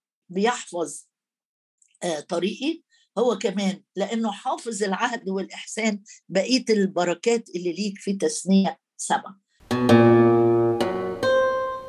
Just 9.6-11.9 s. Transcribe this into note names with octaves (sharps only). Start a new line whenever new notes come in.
B2
A#2
F#2
C5